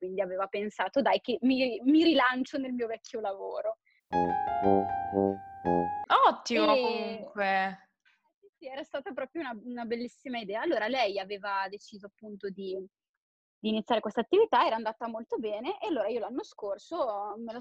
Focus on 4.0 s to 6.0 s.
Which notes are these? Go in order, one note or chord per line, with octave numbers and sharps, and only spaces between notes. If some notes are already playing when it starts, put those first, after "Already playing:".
F2 G#5
G#5
G5
F5
G2 G5
G5
G2
F2 G#5